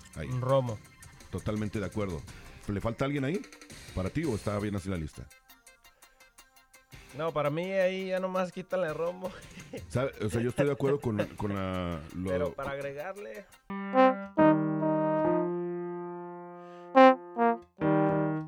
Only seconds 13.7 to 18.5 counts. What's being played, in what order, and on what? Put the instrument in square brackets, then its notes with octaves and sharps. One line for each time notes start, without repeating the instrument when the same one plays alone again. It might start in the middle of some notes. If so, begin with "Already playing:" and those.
Already playing: [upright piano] G3
[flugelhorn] C4
[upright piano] D#3 G3 [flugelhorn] D#4
[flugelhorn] D#4
[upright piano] F3
[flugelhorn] C4
A#3
[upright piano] D#3 [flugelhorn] G3
[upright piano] D#3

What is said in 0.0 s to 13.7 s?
Ahí. Romo. Totalmente de acuerdo. ¿Le falta alguien ahí? ¿Para ti o está bien así la lista? No, para mí ahí ya nomás quítale Romo. ¿Sabe? O sea, yo estoy de acuerdo con, con la... lo- Pero para agregarle.